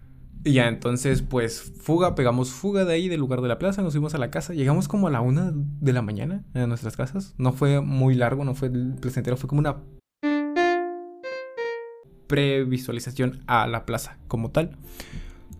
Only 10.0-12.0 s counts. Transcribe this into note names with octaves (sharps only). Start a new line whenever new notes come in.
D4
F4
C5
A#4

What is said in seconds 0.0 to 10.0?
Y ya entonces, pues, fuga, pegamos fuga de ahí del lugar de la plaza, nos fuimos a la casa, llegamos como a la una de la mañana a nuestras casas. No fue muy largo, no fue el placentero, fue como una